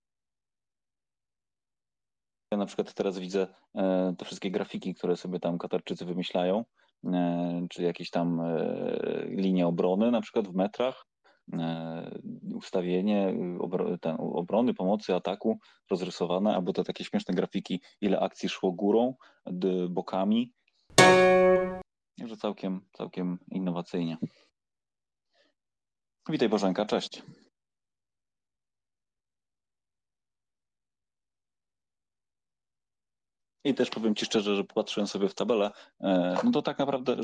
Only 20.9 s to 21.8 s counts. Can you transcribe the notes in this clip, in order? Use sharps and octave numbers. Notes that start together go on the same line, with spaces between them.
F#3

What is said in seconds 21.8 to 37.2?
Także całkiem, całkiem innowacyjnie. Witaj Bożenka, cześć. I też powiem Ci szczerze, że patrzyłem sobie w tabelę, e, no to tak naprawdę